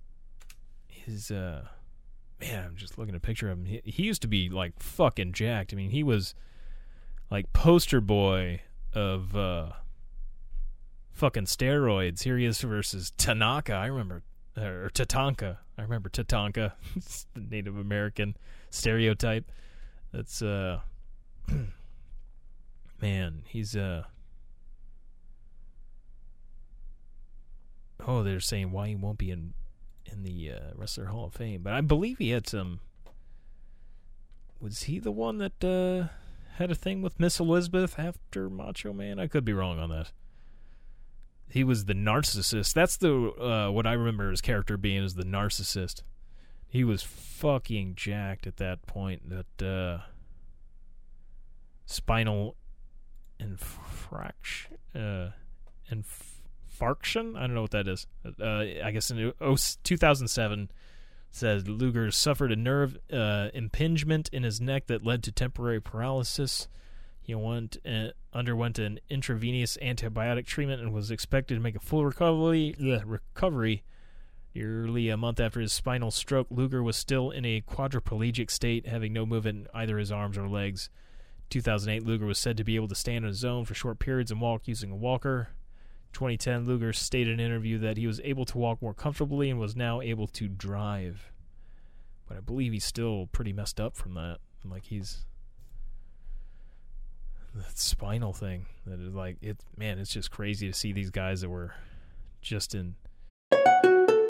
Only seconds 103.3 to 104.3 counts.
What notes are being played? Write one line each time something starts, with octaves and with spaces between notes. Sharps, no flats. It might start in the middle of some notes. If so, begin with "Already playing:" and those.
C#5
F#5
F#4
A4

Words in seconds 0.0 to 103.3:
his uh, man, I'm just looking at a picture of him. He, he used to be like fucking jacked. I mean, he was like poster boy of uh, fucking steroids. Here he is versus Tanaka. I remember or Tatanka. I remember Tatanka. it's the Native American stereotype. That's uh man, he's uh Oh, they're saying why he won't be in in the uh, Wrestler Hall of Fame, but I believe he had some Was he the one that uh had a thing with Miss Elizabeth after Macho Man? I could be wrong on that he was the narcissist. That's the uh, what I remember his character being as the narcissist. He was fucking jacked at that point. That uh, spinal infraction, uh, infarction. I don't know what that is. Uh, I guess in oh, 2007 says Luger suffered a nerve uh, impingement in his neck that led to temporary paralysis. He went uh, underwent an intravenous antibiotic treatment and was expected to make a full recovery. Recovery. Nearly a month after his spinal stroke, Luger was still in a quadriplegic state, having no movement in either his arms or legs. 2008, Luger was said to be able to stand on his own for short periods and walk using a walker. 2010, Luger stated in an interview that he was able to walk more comfortably and was now able to drive. But I believe he's still pretty messed up from that. Like he's that spinal thing that is like it man it's just crazy to see these guys that were just in